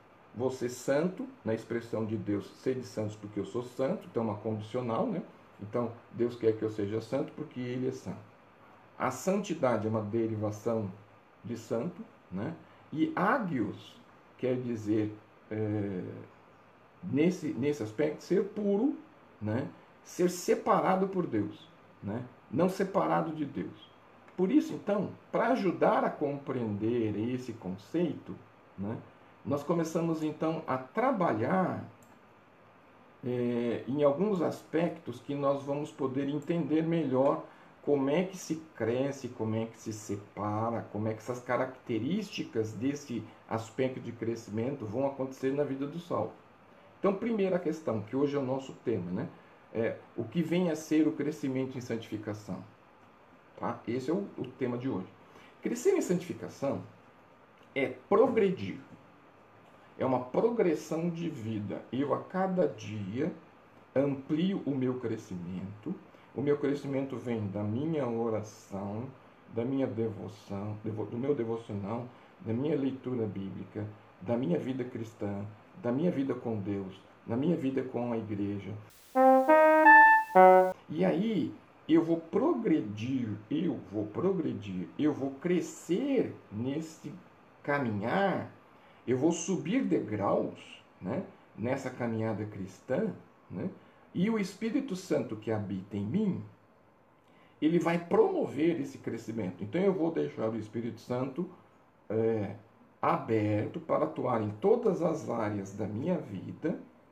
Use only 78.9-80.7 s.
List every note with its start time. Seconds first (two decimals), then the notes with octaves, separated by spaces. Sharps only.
79.16 C4
79.49 D#4
79.85 A5
80.36 F#3